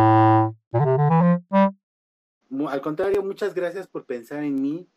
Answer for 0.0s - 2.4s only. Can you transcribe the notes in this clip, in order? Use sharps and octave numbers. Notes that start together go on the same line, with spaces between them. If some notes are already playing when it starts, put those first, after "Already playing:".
Already playing: A2
A#2
D3
C3
D3
E3
F3
G3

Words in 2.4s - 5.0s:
al contrario, muchas gracias por pensar en mí.